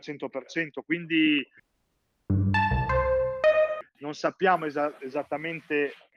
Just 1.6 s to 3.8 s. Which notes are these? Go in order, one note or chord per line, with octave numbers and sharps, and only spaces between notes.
G2
A5
C2
C5
D#5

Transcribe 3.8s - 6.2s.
non sappiamo esa- esattamente